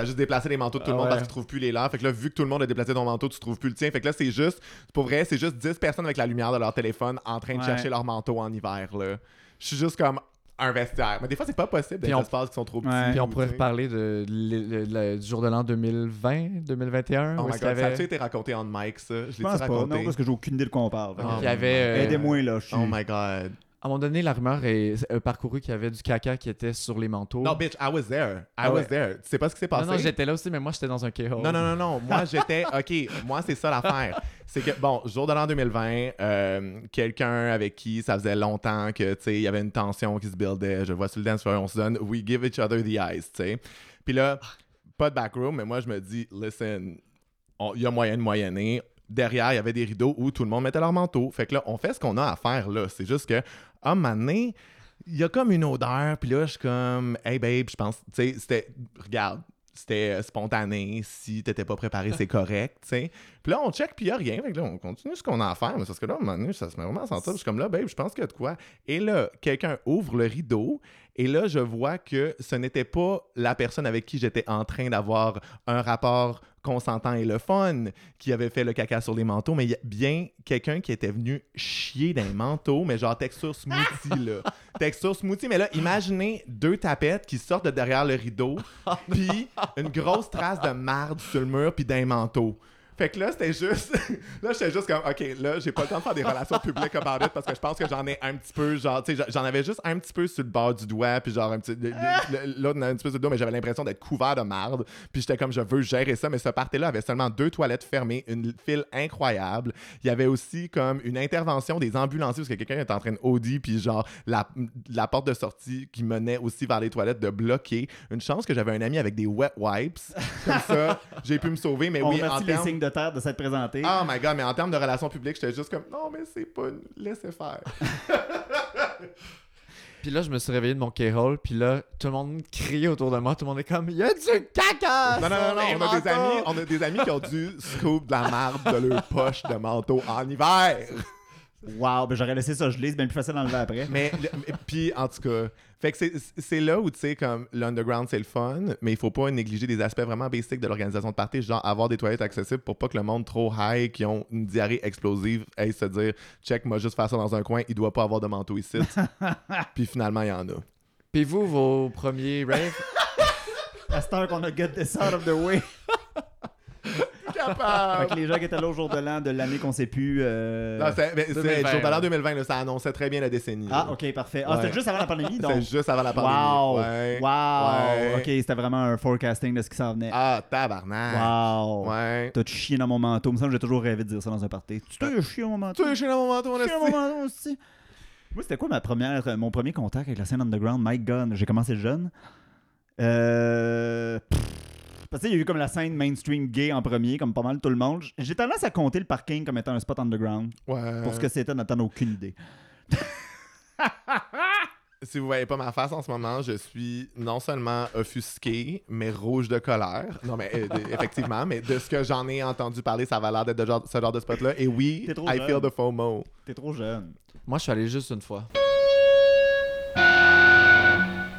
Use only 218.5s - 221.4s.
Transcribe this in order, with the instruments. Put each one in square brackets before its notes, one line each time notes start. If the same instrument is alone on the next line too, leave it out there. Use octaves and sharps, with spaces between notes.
[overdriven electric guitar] C#5
[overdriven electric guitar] F#2 F4 [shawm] F#5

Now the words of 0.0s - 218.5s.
juste déplacer les manteaux de tout le Ah monde ouais. parce qu'ils trouvent plus les leurs. Fait que là, vu que tout le monde a déplacé ton manteau, tu trouves plus le tien. Fait que là, c'est juste, pour vrai, c'est juste 10 personnes avec la lumière de leur téléphone en train de Ouais. chercher leur manteau en hiver, là. Je suis juste comme un vestiaire. Mais des fois, c'est pas possible Puis des on- espaces qui sont trop petits. Ouais. Puis on ou, pourrait reparler de, l- le- le- du jour de l'an 2020, 2021. Oh my god, ça a-tu été raconté en mic, ça? Je Je l'ai-tu pense pas, raconté? non, parce que j'ai aucune idée de quoi on parle. Oh Il y avait. euh, Aidez-moi, là. Je suis... Oh my god. À un moment donné, la rumeur est euh, parcourue qu'il y avait du caca qui était sur les manteaux. No, bitch, I was there. I Ah was there. Tu sais pas ce qui s'est non, passé? non, j'étais là aussi, mais moi, j'étais dans un K-hole. Non, non, non, non. Moi, j'étais. OK, moi, c'est ça l'affaire. C'est que, bon, jour de l'an 2020, euh, quelqu'un avec qui ça faisait longtemps que, tu sais, il y avait une tension qui se buildait. Je vois sur le dance floor, on se donne, we give each other the eyes, tu sais. Puis là, pas de backroom, mais moi, je me dis, listen, il y a moyen de moyenner. Derrière, il y avait des rideaux où tout le monde mettait leur manteau. Fait que là, on fait ce qu'on a à faire là. C'est juste que, ah, mané, il y a comme une odeur. Puis là, je suis comme, hey babe, je pense, tu sais, c'était, regarde, c'était spontané. Si t'étais pas préparé, c'est correct, tu sais. Puis là, on check, puis il y a rien. Fait que là, on continue ce qu'on a à faire. Mais parce que là, à un moment donné, ça se met vraiment à sentir. Je suis comme là, babe, je pense qu'il y a de quoi? Et là, quelqu'un ouvre le rideau. Et là, je vois que ce n'était pas la personne avec qui j'étais en train d'avoir un rapport consentant et le fun qui avait fait le caca sur les manteaux, mais il y a bien quelqu'un qui était venu chier d'un manteau, mais genre texture smoothie, là. Texture smoothie, mais là, imaginez deux tapettes qui sortent de derrière le rideau, puis une grosse trace de marde sur le mur, puis d'un manteau. Fait que là, c'était juste. là, j'étais juste comme, OK, là, j'ai pas le temps de faire des relations publiques about it parce que je pense que j'en ai un petit peu, genre, tu sais, j'en avais juste un petit peu sur le bord du doigt, puis genre, un petit. L'autre, un petit peu sur le dos, mais j'avais l'impression d'être couvert de marde. Puis j'étais comme, je veux gérer ça, mais ce party-là avait seulement deux toilettes fermées, une file incroyable. Il y avait aussi comme une intervention des ambulanciers parce que quelqu'un était en train de OD, puis genre, la, la porte de sortie qui menait aussi vers les toilettes de bloquer. Une chance que j'avais un ami avec des wet wipes. Comme ça, j'ai pu me sauver, mais On oui, en termes. De terre de s'être présenté. Oh my god, mais en termes de relations publiques, j'étais juste comme non, mais c'est pas une... laissez faire. Puis là, je me suis réveillé de mon K-hole, puis là, tout le monde criait autour de moi. Tout le monde est comme, il y a du caca! Non, non, non, non, on a des amis, on a des amis qui ont dû scoop de la marde de leur poche de manteau en hiver. Wow, ben j'aurais laissé ça geler, c'est bien plus facile d'enlever après. Mais, le- puis en tout cas, fait que c'est- c'est là où tu sais comme l'underground c'est le fun, mais il faut pas négliger des aspects vraiment basiques de l'organisation de party, genre avoir des toilettes accessibles pour pas que le monde trop high qui ont une diarrhée explosive aille se dire check moi juste faire ça dans un coin, il doit pas avoir de manteau ici. puis finalement il y en a. Puis vous, vos premiers raves? À cette heure qu'on a get this out of the way. Fait Capable. que les gens qui étaient là au jour de l'an de l'année qu'on sait plus. euh, Non, c'est mais c'est 2020, jour de l'an là. 2020, là, ça annonçait très bien la décennie. Ah, là. ok, parfait. Ah, Ouais. c'était juste avant la pandémie, donc. C'est juste avant la pandémie. Wow! Ouais. Wow! Ouais. Ok, c'était vraiment un forecasting de ce qui s'en venait. Ah, tabarnak. Wow! Ouais. T'as chié dans mon manteau. Il me semble que j'ai toujours rêvé de dire ça dans un party. Tu t'es chié dans mon manteau? Tu es chez dans mon manteau, on Chié dans mon manteau aussi. Moi, c'était quoi ma première, euh, mon premier contact avec la scène underground? My God, j'ai commencé jeune. Euh. pff, Parce qu'il y a eu comme la scène mainstream gay en premier, comme pas mal tout le monde. J'ai tendance à compter le parking comme étant un spot underground. Ouais. Pour ce que c'était, n'en aucune idée. Si vous voyez pas ma face en ce moment, je suis non seulement offusqué, mais rouge de colère. Non, mais euh, effectivement, mais de ce que j'en ai entendu parler, ça va l'air d'être de genre- ce genre de spot-là. Et oui, I jeune. feel the FOMO. T'es trop jeune. Moi, je suis allé juste une fois.